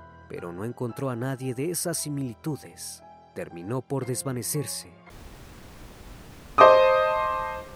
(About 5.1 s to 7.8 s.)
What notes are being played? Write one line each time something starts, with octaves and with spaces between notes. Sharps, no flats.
C5 D#5 A5 D6 D#6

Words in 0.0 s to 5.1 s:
pero no encontró a nadie de esas similitudes. Terminó por desvanecerse,